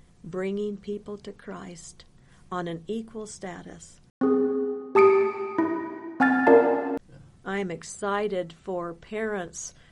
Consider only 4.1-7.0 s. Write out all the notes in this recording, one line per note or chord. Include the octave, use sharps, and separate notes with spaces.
C4 G#4
G4 A5 D#6 C#7 D7
E4
C4 F#5 G#5 F6 A6
C#4 F4 A#4 D5 F5 A5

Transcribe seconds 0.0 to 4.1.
bringing people to Christ on an equal status.